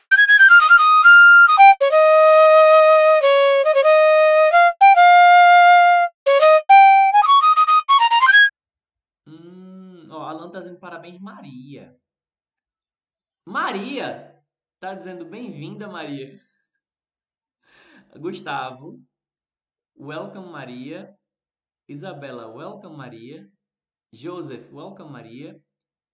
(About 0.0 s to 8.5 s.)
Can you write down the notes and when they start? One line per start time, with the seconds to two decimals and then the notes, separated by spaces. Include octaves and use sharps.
0.11 G6
0.17 G#6
0.28 G#6
0.39 G6
0.50 F6
0.61 D#6
0.70 F6
0.78 D#6
1.04 F6
1.48 D#6
1.58 G5
1.81 C#5
1.91 D#5
3.22 C#5
3.65 D#5
3.75 C#5
3.84 D#5
4.52 F5
4.81 G5
4.96 F5
6.26 C#5
6.41 D#5
6.69 G5
7.13 G#5
7.23 D#6
7.27 C#6
7.42 D#6
7.56 D#6
7.67 D#6
7.89 C#6
8.00 A#5
8.11 A#5
8.21 C6
8.27 G6
8.33 G#6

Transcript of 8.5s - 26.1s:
Hum, ó, Alan tá dizendo parabéns, Maria. Maria! Tá dizendo bem-vinda, Maria. Gustavo. Welcome, Maria. Isabela, welcome, Maria. Joseph, welcome, Maria.